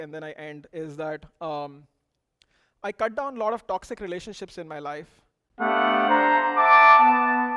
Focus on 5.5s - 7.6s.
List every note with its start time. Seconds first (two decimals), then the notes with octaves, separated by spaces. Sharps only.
5.60 A3 B3 D4 G4 F5 F#5
6.08 D4 C5 A#5
6.57 E5 F#5 A5 D6
6.99 B3 A5